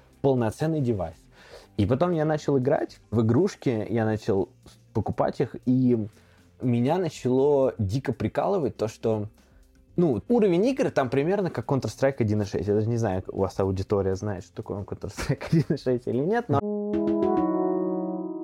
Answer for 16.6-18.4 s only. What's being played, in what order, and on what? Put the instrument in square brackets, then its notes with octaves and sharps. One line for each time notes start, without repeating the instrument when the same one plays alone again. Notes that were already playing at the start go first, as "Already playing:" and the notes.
Already playing: [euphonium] G#3
[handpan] E4
E4
F#4
[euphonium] F#3 [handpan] D#4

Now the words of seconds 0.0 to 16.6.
полноценный девайс. И потом я начал играть в игрушки, я начал покупать их, и меня начало дико прикалывать то, что ну, уровень игры там примерно как Counter-Strike 1.6. Я даже не знаю, у вас аудитория знает, что такое Counter-Strike 1.6 или нет, но...